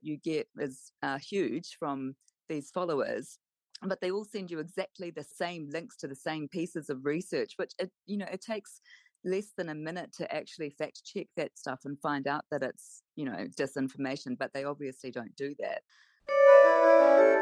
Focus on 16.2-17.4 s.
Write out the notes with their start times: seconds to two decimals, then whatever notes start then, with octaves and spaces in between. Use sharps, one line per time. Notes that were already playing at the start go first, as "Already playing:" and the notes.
16.28 C#5 D5
16.46 B4
16.53 E5
16.64 E4
16.76 C#5
16.82 E4
16.90 D5
16.99 C#4 C#5
17.17 G4 A4